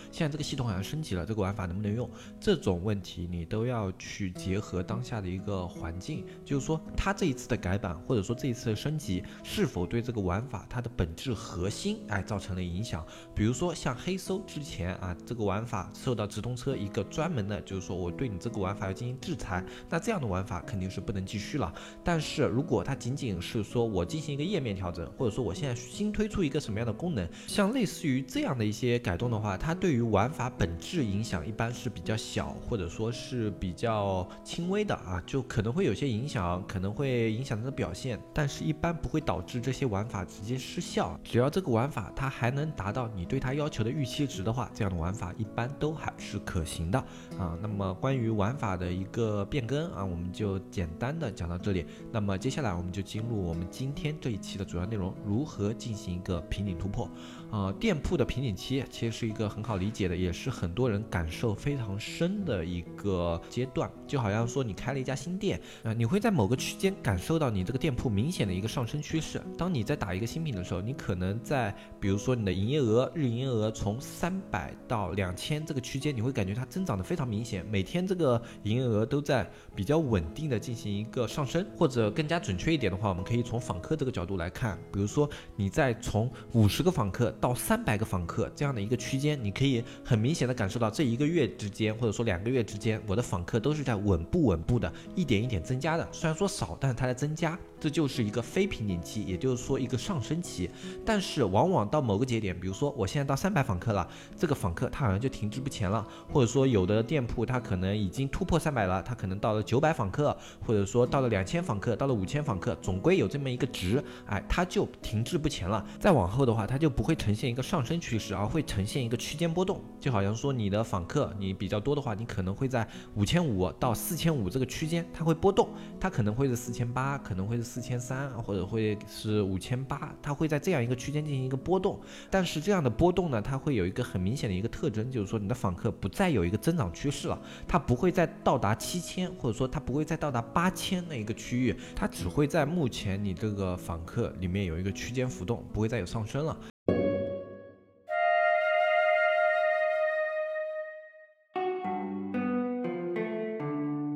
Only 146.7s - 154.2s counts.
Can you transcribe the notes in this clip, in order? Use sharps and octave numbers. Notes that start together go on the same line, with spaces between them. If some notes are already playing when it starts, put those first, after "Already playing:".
C#5
D#5 F5
F#4
G2
B3
F3
A3
D3